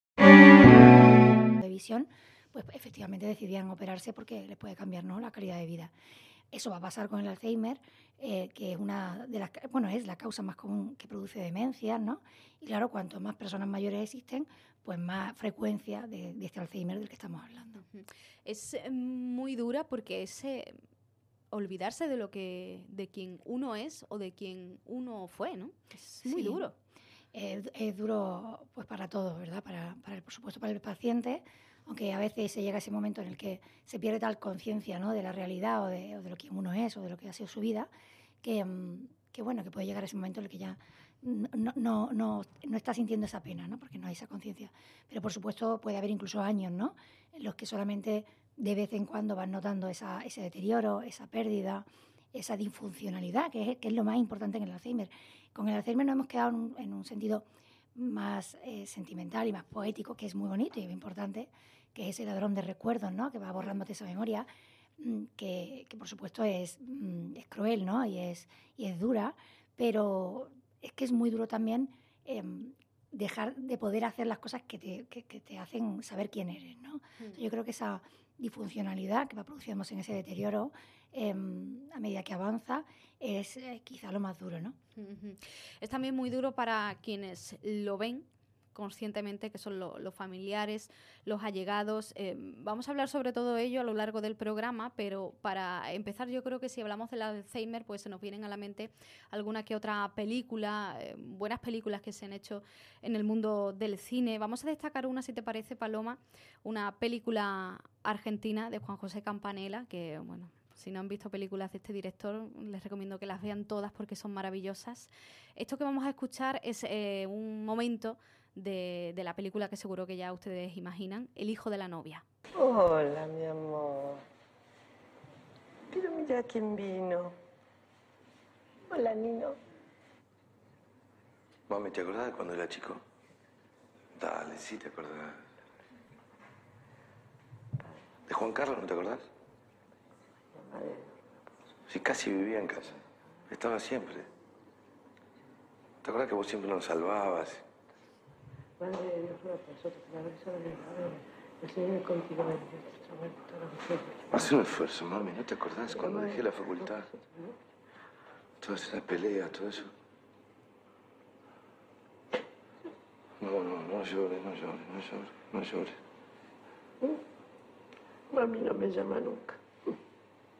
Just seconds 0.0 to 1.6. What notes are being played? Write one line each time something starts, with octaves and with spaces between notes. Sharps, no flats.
G3 C#4 D4
B2 A3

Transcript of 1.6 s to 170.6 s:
de visión, pues efectivamente decidían operarse porque les puede cambiar ¿no? la calidad de vida. Eso va a pasar con el Alzheimer, eh, que es una de las, bueno, es la causa más común que produce demencias, ¿no? Y claro, cuanto más personas mayores existen, pues más frecuencia de, este Alzheimer del que estamos hablando. Es eh, muy dura porque es eh, olvidarse de lo que, de quien uno es o de quien uno fue, ¿no? Es muy duro. Es, duro, pues para todos, ¿verdad? Para, para, por supuesto, para el paciente aunque a veces se llega ese momento en el que se pierde tal conciencia ¿no? de la realidad o de, lo que uno es o de lo que ha sido su vida, que, mm, que, bueno, que puede llegar ese momento en el que ya no, no, no, no está sintiendo esa pena, ¿no? porque no hay esa conciencia. Pero por supuesto puede haber incluso años ¿no? en los que solamente de vez en cuando van notando esa, ese deterioro, esa pérdida, esa disfuncionalidad, que es, que es lo más importante en el Alzheimer. Con el Alzheimer nos hemos quedado en un sentido más eh, sentimental y más poético, que es muy bonito y muy importante, que es ese ladrón de recuerdos, ¿no? que va borrándote esa memoria, mm, que, que por supuesto es, mm, es, cruel ¿no? y, es, y es dura, pero es que es muy duro también em, dejar de poder hacer las cosas que te, que, te, hacen saber quién eres. ¿no? Mm. Yo creo que esa, disfuncionalidad que va produciéndose en ese deterioro em, a medida que avanza, es eh, quizá lo más duro, ¿no? Es también muy duro para quienes lo ven conscientemente, que son los familiares, los allegados. Eh, vamos a hablar sobre todo ello a lo largo del programa, pero para empezar yo creo que si hablamos del Alzheimer, pues se nos vienen a la mente alguna que otra película, eh, buenas películas que se han hecho en el mundo del cine. Vamos a destacar una, si te parece, Paloma, una película argentina de Juan José Campanella, que bueno, si no han visto películas de este director, les recomiendo que las vean todas porque son maravillosas. Esto que vamos a escuchar es eh, un momento de, la película que seguro que ya ustedes imaginan, El hijo de la novia. Hola, mi amor. Pero mira quién vino. Hola, Nino. Mami, ¿te acordás de cuando era chico? Dale, sí, te acordás. ¿De Juan Carlos no te acordás? Sí, casi vivía en casa. Estaba siempre. ¿Te acuerdas que vos siempre nos salvabas? Madre de Dios, por nosotros, la gracia de Dios. El Señor es contigo, Haz un esfuerzo, mami. ¿No te acordás cuando dejé la facultad? Todas esas peleas, todo eso. No, no, no llores, no llores, no llores, no llores. Mami no me llama nunca.